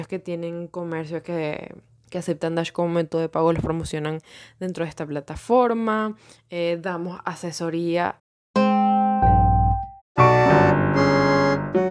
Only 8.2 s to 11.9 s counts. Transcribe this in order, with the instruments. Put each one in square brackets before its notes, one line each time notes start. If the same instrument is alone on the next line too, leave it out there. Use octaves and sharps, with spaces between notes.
[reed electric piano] G#3 [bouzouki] C4
[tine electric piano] A#1 G2 [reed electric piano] G5
[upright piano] B1 C#6 D7 [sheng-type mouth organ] F#4 D5 A5
[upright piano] G1 F#2
[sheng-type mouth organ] C#4 G#4 C6
[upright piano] F#3 [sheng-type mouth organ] F#4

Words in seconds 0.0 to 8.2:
que tienen comercio que, que, aceptan Dash como método de pago, los promocionan dentro de esta plataforma. Eh, damos asesoría